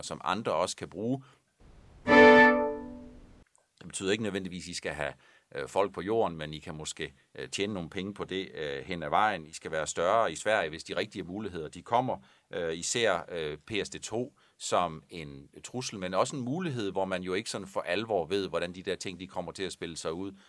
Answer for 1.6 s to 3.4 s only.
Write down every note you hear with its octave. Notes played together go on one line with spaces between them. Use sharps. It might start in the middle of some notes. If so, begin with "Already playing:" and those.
B3 D4 A4 D5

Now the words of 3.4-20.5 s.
Det betyder ikke nødvendigvis, at I skal have øh, folk på jorden, men I kan måske øh, tjene nogle penge på det øh, hen ad vejen. I skal være større i Sverige, hvis de rigtige muligheder de kommer. I ser PSD2 som en trussel, men også en mulighed, hvor man jo ikke sådan for alvor ved, hvordan de der ting de kommer til at spille sig ud.